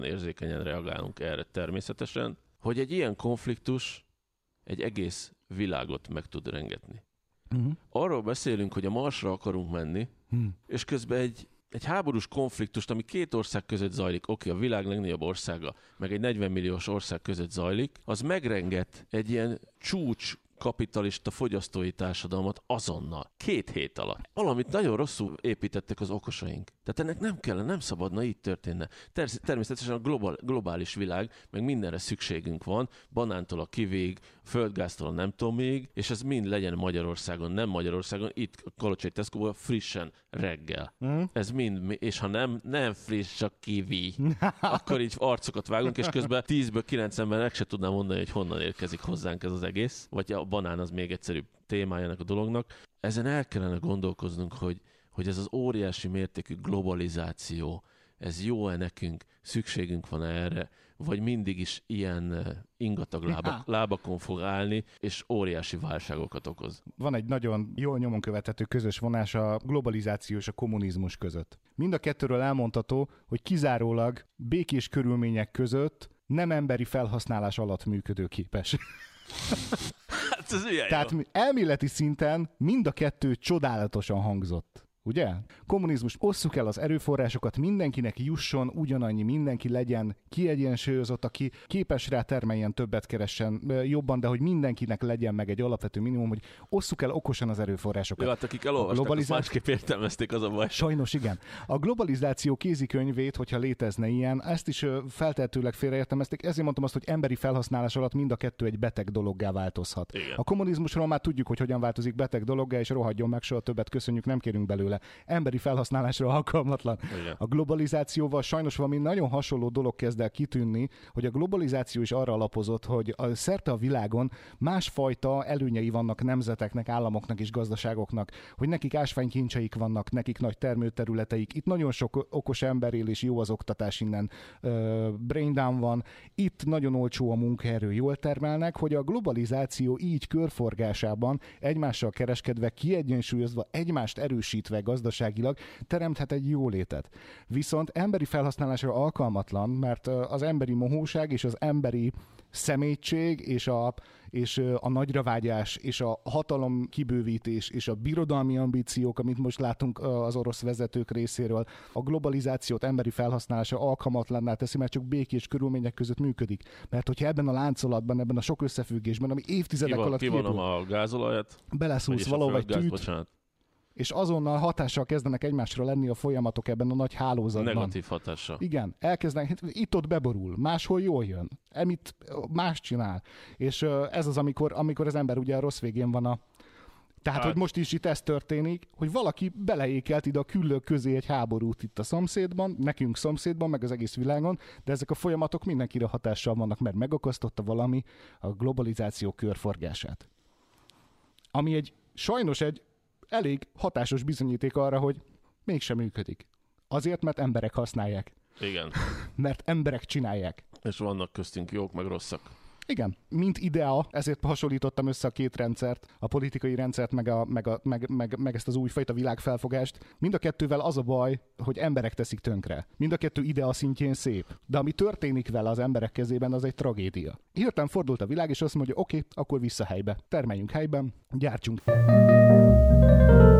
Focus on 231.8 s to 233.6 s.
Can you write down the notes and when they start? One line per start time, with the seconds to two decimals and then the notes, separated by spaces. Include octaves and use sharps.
231.88 A#2 D5
232.08 G3 A#3 D#5
232.29 A#2 D#5
232.49 G3 A#3
232.68 C2
232.89 C3 F3 A#3
233.02 C5
233.09 C2 D5
233.20 C5
233.29 C3 F3 A#3 A#4
233.40 A4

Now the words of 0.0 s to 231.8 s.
érzékenyen reagálunk erre természetesen, hogy egy ilyen konfliktus egy egész világot meg tud rengetni. Uh-huh. Arról beszélünk, hogy a Marsra akarunk menni, uh-huh. és közben egy, egy háborús konfliktust, ami két ország között zajlik, oké, a világ legnagyobb országa, meg egy 40 milliós ország között zajlik, az megrenget egy ilyen csúcs kapitalista fogyasztói társadalmat azonnal, két hét alatt. Valamit nagyon rosszul építettek az okosaink. Tehát ennek nem kellene, nem szabadna így történne. Természetesen a global, globális világ, meg mindenre szükségünk van, banántól a kivég, földgáztól a nem tudom még, és ez mind legyen Magyarországon, nem Magyarországon, itt a Kalocsai tesco frissen reggel. Mm. Ez mind, és ha nem, nem friss, csak kivi, akkor így arcokat vágunk, és közben 10-ből 9 ember se tudnám mondani, hogy honnan érkezik hozzánk ez az egész, vagy a banán az még egyszerűbb témájának a dolognak. Ezen el kellene gondolkoznunk, hogy, hogy ez az óriási mértékű globalizáció, ez jó-e nekünk, szükségünk van erre, vagy mindig is ilyen eh, ingatag lábak, lábakon fog állni, és óriási válságokat okoz. Van egy nagyon jól nyomon követhető közös vonás a globalizáció és a kommunizmus között. Mind a kettőről elmondható, hogy kizárólag békés körülmények között nem emberi felhasználás alatt működőképes. hát ez Tehát jó. elméleti szinten mind a kettő csodálatosan hangzott. Ugye? Kommunizmus, osszuk el az erőforrásokat, mindenkinek jusson ugyanannyi, mindenki legyen kiegyensúlyozott, aki képes rá termeljen, többet keressen jobban, de hogy mindenkinek legyen meg egy alapvető minimum, hogy osszuk el okosan az erőforrásokat. Jó, hát akik elolvasták, globalizáció... másképp értelmezték, az a baj. Sajnos igen. A globalizáció kézikönyvét, hogyha létezne ilyen, ezt is feltehetőleg félreértelmezték, ezért mondtam azt, hogy emberi felhasználás alatt mind a kettő egy beteg dologgá változhat. Igen. A kommunizmusról már tudjuk, hogy hogyan változik beteg dologgá, és rohadjon meg, soha többet köszönjük, nem kérünk belőle belőle. Emberi felhasználásra alkalmatlan. Igen. A globalizációval sajnos valami nagyon hasonló dolog kezd el kitűnni, hogy a globalizáció is arra alapozott, hogy a, szerte a világon másfajta előnyei vannak nemzeteknek, államoknak és gazdaságoknak, hogy nekik ásványkincseik vannak, nekik nagy termőterületeik. Itt nagyon sok okos ember él, és jó az oktatás innen. Uh, brain down van. Itt nagyon olcsó a munkaerő, jól termelnek, hogy a globalizáció így körforgásában egymással kereskedve, kiegyensúlyozva, egymást erősítve gazdaságilag teremthet egy jólétet. Viszont emberi felhasználásra alkalmatlan, mert az emberi mohóság és az emberi szemétség és a, és a nagyravágyás és a hatalom kibővítés és a birodalmi ambíciók, amit most látunk az orosz vezetők részéről, a globalizációt emberi felhasználása alkalmatlanná teszi, mert csak békés körülmények között működik. Mert hogyha ebben a láncolatban, ebben a sok összefüggésben, ami évtizedek Kivan, alatt kivonom a gázolajat, beleszúrsz valahol egy tűt, bocsánat és azonnal hatással kezdenek egymásra lenni a folyamatok ebben a nagy hálózatban. Negatív hatással. Igen, elkezdenek, itt-ott beborul, máshol jól jön, emit más csinál. És ez az, amikor, amikor az ember ugye a rossz végén van a, tehát, hát. hogy most is itt ez történik, hogy valaki beleékelt ide a küllők közé egy háborút itt a szomszédban, nekünk szomszédban, meg az egész világon, de ezek a folyamatok mindenkire hatással vannak, mert megakasztotta valami a globalizáció körforgását. Ami egy sajnos egy elég hatásos bizonyíték arra, hogy mégsem működik. Azért, mert emberek használják. Igen. Mert emberek csinálják. És vannak köztünk jók, meg rosszak. Igen, mint idea, ezért hasonlítottam össze a két rendszert, a politikai rendszert, meg, a, meg, a, meg, meg, meg ezt az újfajta világfelfogást. Mind a kettővel az a baj, hogy emberek teszik tönkre. Mind a kettő idea szintjén szép. De ami történik vele az emberek kezében, az egy tragédia. Hirtelen fordult a világ, és azt mondja, oké, okay, akkor vissza helybe. Termeljünk helyben, gyártsunk